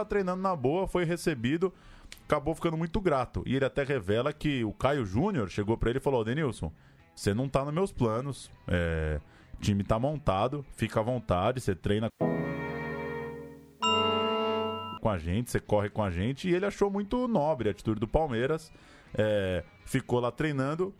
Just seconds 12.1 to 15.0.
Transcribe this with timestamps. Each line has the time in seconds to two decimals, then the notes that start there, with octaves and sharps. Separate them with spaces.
12.21 D#2 C#3 E3 G#3 B3 A#4
13.82 G2 A3 A#3 G#4 B5 E6 F7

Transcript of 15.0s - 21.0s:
com a gente, você corre com a gente. E ele achou muito nobre a atitude do Palmeiras. É, ficou lá treinando,